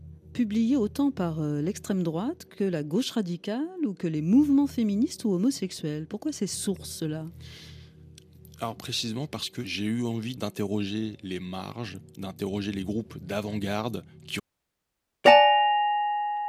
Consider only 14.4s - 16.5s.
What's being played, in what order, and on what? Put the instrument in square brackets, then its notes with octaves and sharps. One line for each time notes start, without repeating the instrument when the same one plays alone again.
[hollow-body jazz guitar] D5 F#5 A5 [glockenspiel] G#5 A#6 F7